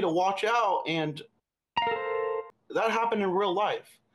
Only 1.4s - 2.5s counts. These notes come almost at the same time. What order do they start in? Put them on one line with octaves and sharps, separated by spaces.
A#5 F5 A#4 A4 C5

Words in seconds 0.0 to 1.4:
to watch out, and